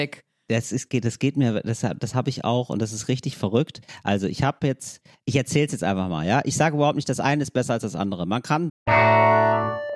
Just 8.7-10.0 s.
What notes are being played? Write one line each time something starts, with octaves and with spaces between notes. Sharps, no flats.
A2 D4 F#4 D5 E5 A#5